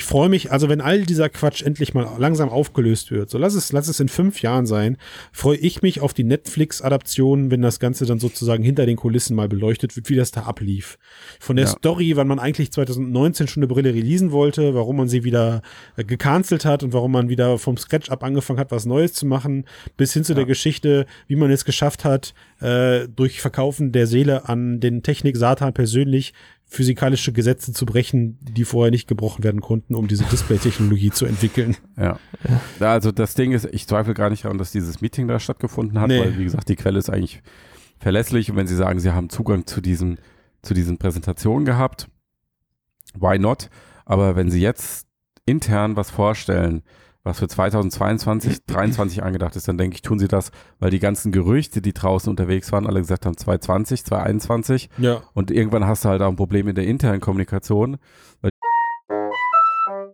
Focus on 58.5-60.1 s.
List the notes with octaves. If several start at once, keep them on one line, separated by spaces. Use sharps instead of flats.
A#5
G#2
B5
E6
G3